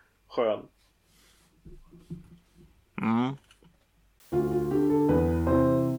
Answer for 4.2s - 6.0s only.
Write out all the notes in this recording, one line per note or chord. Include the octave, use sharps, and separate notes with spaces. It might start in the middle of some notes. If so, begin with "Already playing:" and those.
D2 F4
F4
D3 G4
A4
E2 B4
C3 E3 C5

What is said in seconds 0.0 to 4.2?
skön. Mm.